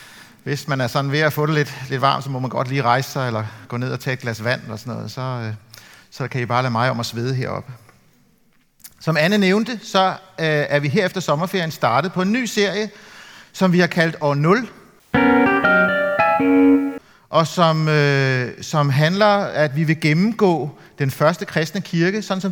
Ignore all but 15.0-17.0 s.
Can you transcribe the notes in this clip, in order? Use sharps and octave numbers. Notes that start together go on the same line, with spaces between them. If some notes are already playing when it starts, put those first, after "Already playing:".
B3 C#4 A#4
G4
F#3 D#5 G5 F6
D5
E5 G#5
C#4 A#4